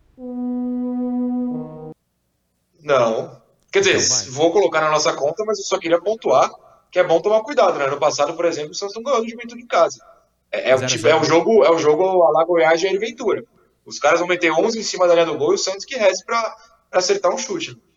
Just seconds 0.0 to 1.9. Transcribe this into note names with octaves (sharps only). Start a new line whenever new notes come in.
B3
D#3